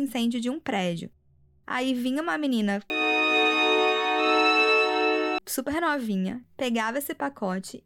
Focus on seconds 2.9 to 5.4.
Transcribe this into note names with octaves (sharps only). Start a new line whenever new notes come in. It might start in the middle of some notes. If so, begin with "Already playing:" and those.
Already playing: D#4 F#4 A4 D#6
E6
E6